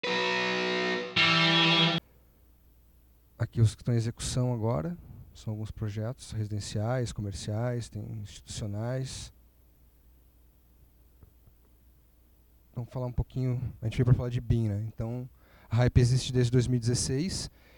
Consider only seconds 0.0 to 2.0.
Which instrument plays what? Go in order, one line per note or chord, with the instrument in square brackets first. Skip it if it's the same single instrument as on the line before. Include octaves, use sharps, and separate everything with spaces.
[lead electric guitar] F#3 B4
[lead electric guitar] E3 [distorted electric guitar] G3